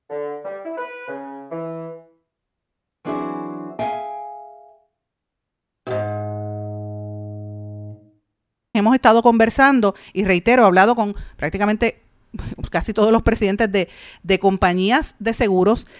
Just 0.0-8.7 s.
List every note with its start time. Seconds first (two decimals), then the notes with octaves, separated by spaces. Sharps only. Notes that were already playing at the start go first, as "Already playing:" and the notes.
0.10 D3
0.44 G3
0.64 E4
0.77 B4
1.08 C#3
1.50 E3
3.05 E3 F#3 C4 D4 E4 G#4
3.79 G#4 E5 F5 G5 G#5
5.87 D2 G#2